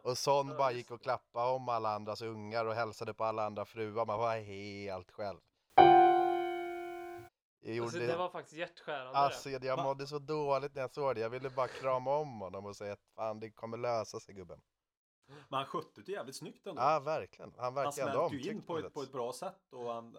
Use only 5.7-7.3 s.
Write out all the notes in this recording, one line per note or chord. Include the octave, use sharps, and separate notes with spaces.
F4 F#5 G5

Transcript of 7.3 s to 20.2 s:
Jag gjorde Alltså, det var faktiskt hjärtskärande. Alltså jag mådde så dåligt när jag såg det. Jag ville bara krama om honom och säga att fan det kommer lösa sig gubben. Men han skötte det jävligt snyggt ändå. Ja verkligen. Han han verkar ändå smälte ju in på ett, på ett bra sätt och han,